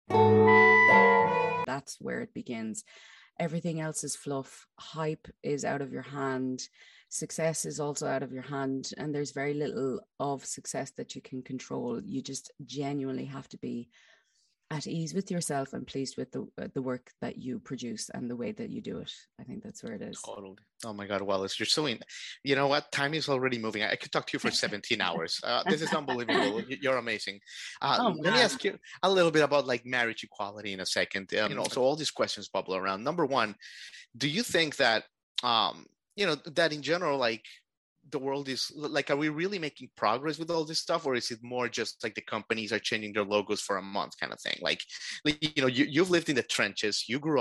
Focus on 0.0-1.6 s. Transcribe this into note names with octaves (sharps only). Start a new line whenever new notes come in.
G#2 F#4 A4
B5
G3 A#4 C#5 F5 A5
E3 B4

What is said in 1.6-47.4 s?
that's where it begins. Everything else is fluff. Hype is out of your hand. Success is also out of your hand. And there's very little of success that you can control. You just genuinely have to be at ease with yourself and pleased with the uh, the work that you produce and the way that you do it. I think that's where it is. Totally. Oh my God, Wallis, you're so in. You know what? Time is already moving. I could talk to you for 17 hours. Uh, this is unbelievable. You're amazing. Uh, oh, let me ask you a little bit about like marriage equality in a second. Um, you know, so all these questions bubble around. Number one, do you think that um, you know that in general, like the world is like are we really making progress with all this stuff or is it more just like the companies are changing their logos for a month kind of thing? Like, like you know you, you've lived in the trenches. You grew